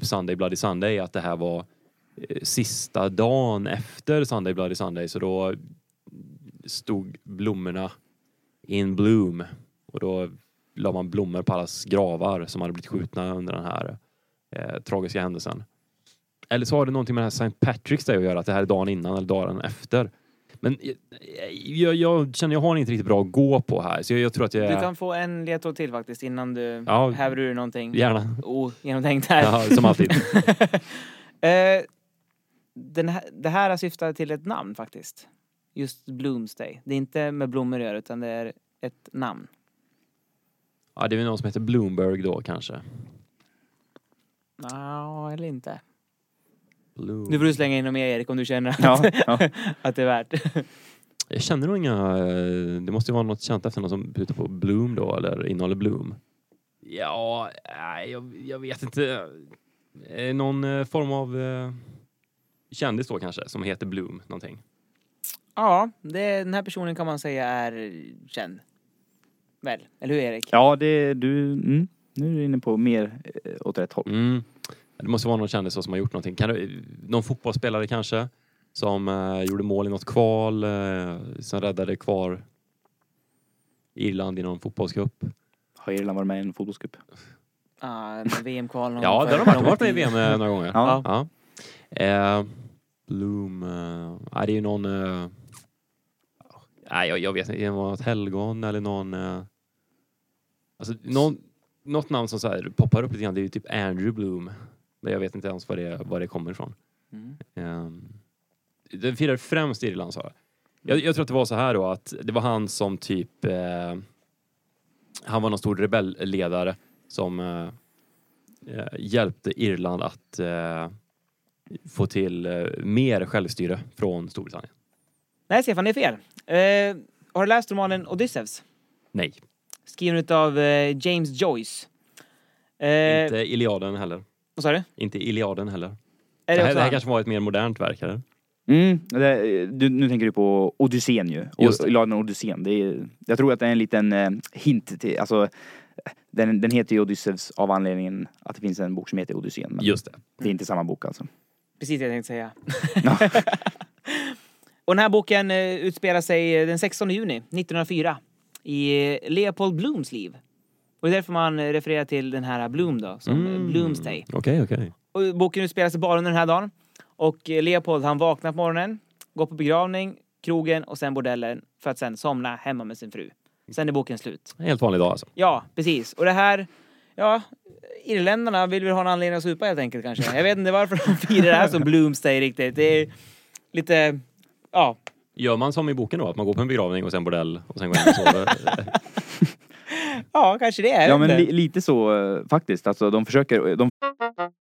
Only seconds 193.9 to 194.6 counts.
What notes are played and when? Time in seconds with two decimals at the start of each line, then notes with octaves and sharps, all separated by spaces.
194.03 C#4
194.21 A#3
194.39 F3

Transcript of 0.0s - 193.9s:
Sunday Bloody Sunday, att det här var sista dagen efter Sunday Bloody Sunday, så då stod blommorna in bloom och då la man blommor på allas gravar som hade blivit skjutna under den här eh, tragiska händelsen. Eller så har det någonting med det här St. Patrick's Day att göra, att det här är dagen innan eller dagen efter. Men eh, jag, jag känner jag har inte riktigt bra att gå på här, så jag, jag tror att jag... Du kan få en ledtråd till faktiskt innan du Ja. häver ur någonting Gärna. ogenomtänkt här. Ja, som alltid. Eh, den här, det här syftar till ett namn faktiskt. Just Bloomsday. Det är inte med blommor att göra utan det är ett namn. Ja, det är väl någon som heter Bloomberg då kanske. Ja, eller inte. Bloom. Nu får du slänga in mer Erik om du känner att, Ja, ja. att det är värt. Jag känner nog inga... eh, Det måste ju vara något känt efter någon som putar på Bloom då, eller innehåller Bloom. Ja, nej, jag, jag vet inte. Eh, Någon eh, form av... kändis då kanske, som heter Bloom någonting. Ja, det, den här personen kan man säga är känd. Väl? Eller hur Erik? Ja, det du... Mm, nu är du inne på mer åt rätt håll. Mm. Det måste vara någon kändis som har gjort någonting. Kan det, någon fotbollsspelare kanske? Som eh, gjorde mål i något kval, eh, som räddade kvar Irland i någon fotbollscup. Har Irland varit med i en fotbollscup? Ah, en VM-kval. någon Ja, gång det har de varit, varit med i. VM eh, några gånger. Ja. Ja. Eh, Bloom, eh, nej, det är ju någon... Eh, nej, jag, jag vet inte. Det var något helgon eller någon... Eh, alltså, någon något namn som så här poppar upp lite grann, det är ju typ Andrew Bloom. Men jag vet inte ens var det, var det kommer ifrån. Mm. Um, den firar främst Irland sa jag. jag. Tror att det var så här då att det var han som typ... Eh, han var någon stor rebellledare som eh, eh, hjälpte Irland att eh, få till eh, mer självstyre från Storbritannien. Nej Stefan, det är fel. Eh, har du läst romanen Odysseus? Nej, Skriven av James Joyce. Inte Iliaden heller. Vad sa du? Inte Iliaden heller. Är det, det här, det här kanske var ett mer modernt verk eller? Mm, det, du, nu tänker du på Odysseen ju. Iliaden och Odysseen. Det är, jag tror att det är en liten eh, hint till, alltså den, den heter ju Odysseus av anledningen att det finns en bok som heter Odysseen. Men Just det. det är inte samma bok alltså. Precis det jag tänkte säga. Och den här boken eh, utspelar sig eh, den 16 juni 1904 i Leopold Blooms liv. Och det är därför man eh, refererar till den här Bloom då, som mm. Bloomsday. Okej, okej. Och boken utspelar sig bara under den här dagen. Och eh, Leopold han vaknar på morgonen, går på begravning, krogen och sen bordellen för att sen somna hemma med sin fru. Sen är boken slut. Helt vanlig dag alltså. Ja, precis. Och det här, ja, irländarna vill väl ha en anledning att supa helt enkelt kanske. Jag vet inte varför de firar det här som Bloomsday riktigt. Det är lite, ja. Gör man som i boken då? Att man går på en begravning och sen bordell och sen går hem och sover? Ja, kanske det. jag Ja men li, lite så eh, faktiskt. Alltså, de, försöker, de